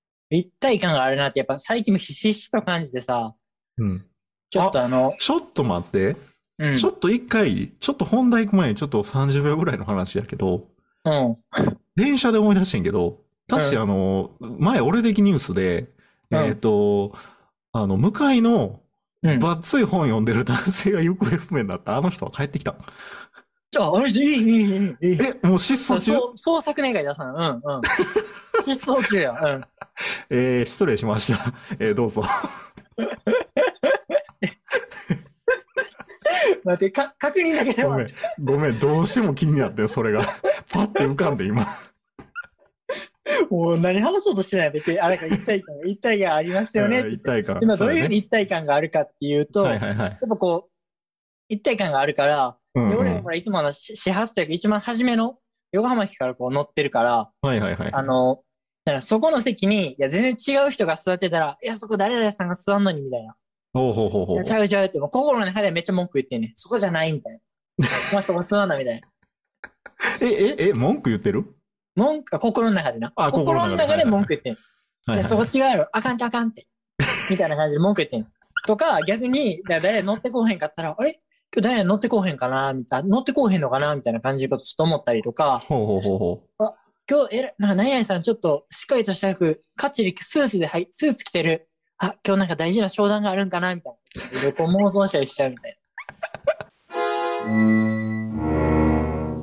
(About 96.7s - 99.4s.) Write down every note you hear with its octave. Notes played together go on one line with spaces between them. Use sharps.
F4 G#4 B4
A2 B6
D#2 B2